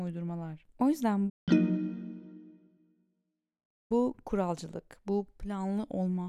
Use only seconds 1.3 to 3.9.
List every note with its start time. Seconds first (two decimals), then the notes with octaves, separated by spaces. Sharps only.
1.48 F3 F#3 A#3 D#4